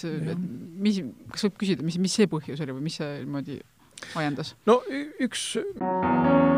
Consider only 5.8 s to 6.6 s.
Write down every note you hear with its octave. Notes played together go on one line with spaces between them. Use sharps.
F#3
E2
C#4